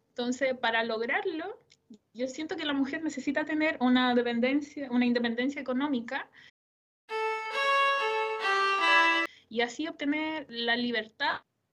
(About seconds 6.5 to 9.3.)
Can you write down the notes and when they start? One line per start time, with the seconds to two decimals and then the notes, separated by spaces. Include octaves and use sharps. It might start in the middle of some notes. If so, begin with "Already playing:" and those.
7.09 A4
7.52 C#5
7.99 A4
8.40 G4
8.80 E4 D5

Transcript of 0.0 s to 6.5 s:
Entonces, para lograrlo, yo siento que la mujer necesita tener una dependencia, una independencia económica